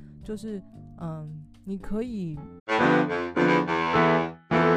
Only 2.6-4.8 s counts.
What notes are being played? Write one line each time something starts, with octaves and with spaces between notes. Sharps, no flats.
A2
G2 D3 F3 B3
F2
F2 D3 F3 B3
E2
E2
E3 B3 E4 A4
F2 E3 B3 E4 A4